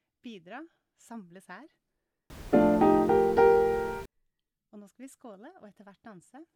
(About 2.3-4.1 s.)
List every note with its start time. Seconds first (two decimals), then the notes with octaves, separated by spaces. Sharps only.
2.52 A2 F3 A3 D4 F4
2.81 D#4 G4
3.08 G4 A#4
3.37 G4 A#4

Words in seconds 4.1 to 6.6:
Og nå skal vi skåle og etter hvert danse.